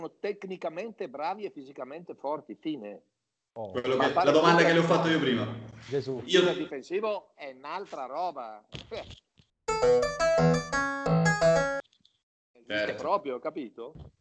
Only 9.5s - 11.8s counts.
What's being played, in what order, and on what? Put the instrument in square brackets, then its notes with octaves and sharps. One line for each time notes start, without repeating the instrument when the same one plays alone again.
[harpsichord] A4
B2
D5
E4
E2
D5
C#4
A1
G#4
E3
C#4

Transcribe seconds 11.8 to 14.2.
Certo. proprio, capito?